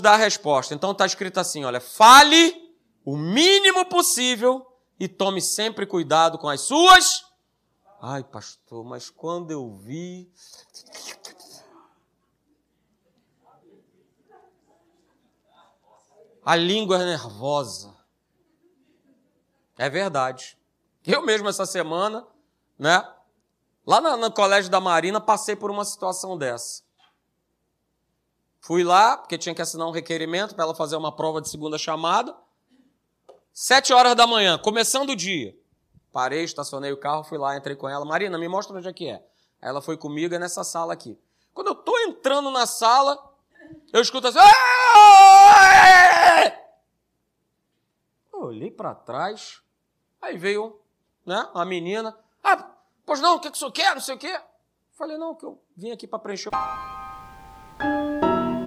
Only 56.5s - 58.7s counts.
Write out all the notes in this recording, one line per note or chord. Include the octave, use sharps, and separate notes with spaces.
G5 A5 C6 D#6
D4 G#5 G#6
G1 F#3 E4 A#5 E6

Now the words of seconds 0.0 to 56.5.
dá a resposta. Então está escrito assim, olha, fale o mínimo possível e tome sempre cuidado com as suas. Ai, pastor, mas quando eu vi a língua é nervosa. É verdade. Eu mesmo essa semana, né? Lá no, no colégio da Marina, passei por uma situação dessa. Fui lá, porque tinha que assinar um requerimento para ela fazer uma prova de segunda chamada. Sete horas da manhã, começando o dia. Parei, estacionei o carro, fui lá, entrei com ela. Marina, me mostra onde é que é. Ela foi comigo, é nessa sala aqui. Quando eu tô entrando na sala, eu escuto assim... Eu olhei para trás, aí veio né? A menina, ah, pois não, o que, que o senhor quer, não sei o quê. Falei, não, que eu vim aqui para preencher